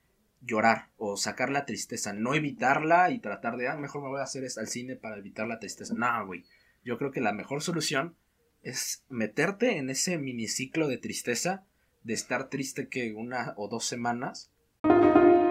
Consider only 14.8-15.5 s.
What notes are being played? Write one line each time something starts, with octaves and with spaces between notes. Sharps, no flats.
D#4
F4
D#4
F4